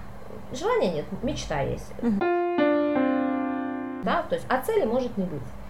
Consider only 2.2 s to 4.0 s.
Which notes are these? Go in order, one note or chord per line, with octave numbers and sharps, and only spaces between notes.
F4
D4
C4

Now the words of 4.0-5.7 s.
да, то есть, а цели может не быть.